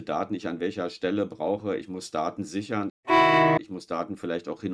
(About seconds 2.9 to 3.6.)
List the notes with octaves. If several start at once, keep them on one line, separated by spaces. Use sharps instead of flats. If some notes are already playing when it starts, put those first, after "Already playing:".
C3 D#3 E4 F#4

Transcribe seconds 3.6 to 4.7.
Ich muss Daten vielleicht auch hin